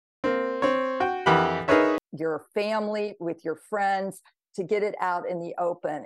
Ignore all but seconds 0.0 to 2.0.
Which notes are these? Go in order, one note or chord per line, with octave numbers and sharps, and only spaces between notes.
A#3 C4
C4 C#5
F#4 G5
F2 E3 G4 A#4 F#5 B5
D#4 G#4 A#4 B4 C#5 E5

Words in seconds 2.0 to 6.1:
your family, with your friends, to get it out in the open.